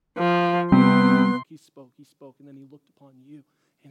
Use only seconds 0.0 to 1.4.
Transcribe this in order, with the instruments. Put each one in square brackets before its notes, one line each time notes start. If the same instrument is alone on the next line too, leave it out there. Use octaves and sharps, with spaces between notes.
[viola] F3 [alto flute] F5
[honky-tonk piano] C3 [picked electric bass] G3 [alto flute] B3 [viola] C6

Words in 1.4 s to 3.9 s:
He spoke, He spoke, and then He looked upon you and